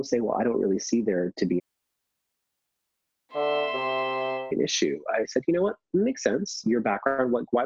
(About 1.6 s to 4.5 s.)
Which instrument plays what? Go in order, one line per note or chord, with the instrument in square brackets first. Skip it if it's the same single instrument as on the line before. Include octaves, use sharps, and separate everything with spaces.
[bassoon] D3 [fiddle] E5 C6
[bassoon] C3